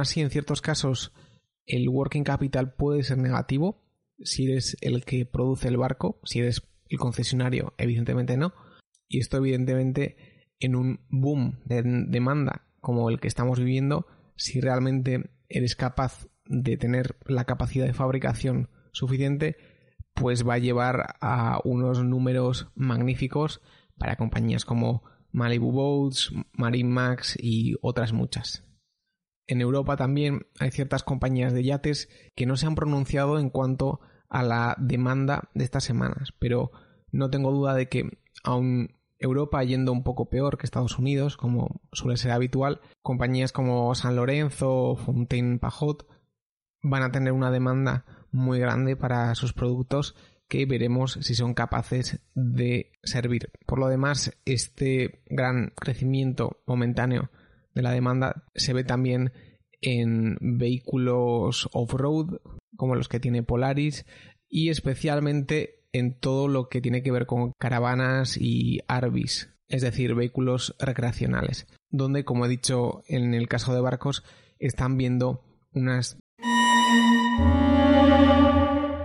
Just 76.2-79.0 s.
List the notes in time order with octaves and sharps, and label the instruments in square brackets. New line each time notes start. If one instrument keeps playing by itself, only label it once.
[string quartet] A#3 B5 A#6
[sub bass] E2 [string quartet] C#4 D4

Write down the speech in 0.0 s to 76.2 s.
así, en ciertos casos, el working capital puede ser negativo si eres el que produce el barco, si eres el concesionario, evidentemente no. Y esto, evidentemente, en un boom de demanda como el que estamos viviendo, si realmente eres capaz de tener la capacidad de fabricación suficiente, pues va a llevar a unos números magníficos para compañías como Malibu Boats, Marine Max y otras muchas. En Europa también hay ciertas compañías de yates que no se han pronunciado en cuanto a la demanda de estas semanas, pero no tengo duda de que aun Europa yendo un poco peor que Estados Unidos, como suele ser habitual, compañías como San Lorenzo Fontaine Pajot van a tener una demanda muy grande para sus productos que veremos si son capaces de servir. Por lo demás, este gran crecimiento momentáneo de la demanda se ve también en vehículos off-road como los que tiene Polaris y especialmente en todo lo que tiene que ver con caravanas y Arvis, es decir, vehículos recreacionales, donde, como he dicho en el caso de barcos, están viendo unas